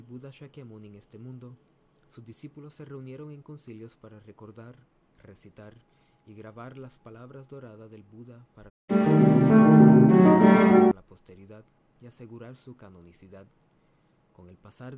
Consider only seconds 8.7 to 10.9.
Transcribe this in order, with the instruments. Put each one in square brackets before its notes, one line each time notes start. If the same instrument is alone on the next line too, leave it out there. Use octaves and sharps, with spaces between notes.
[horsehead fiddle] G3 [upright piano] A3
[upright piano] D#3
[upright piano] C3 [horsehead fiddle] G3
[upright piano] C3
A3
D#3
C3
C3
[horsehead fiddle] F#3 [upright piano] F#4
[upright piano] D#4
[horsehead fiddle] G3 [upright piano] A3
[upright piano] A3
F#4